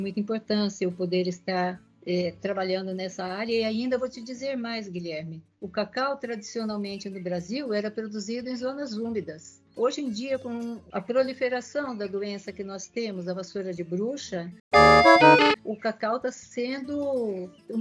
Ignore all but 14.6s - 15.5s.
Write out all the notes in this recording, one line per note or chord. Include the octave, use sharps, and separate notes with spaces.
D#2 G#4 D5 F5
E4 C#5
D3 D#4 B4
D4 G#4 A4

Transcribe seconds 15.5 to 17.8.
o cacau está sendo um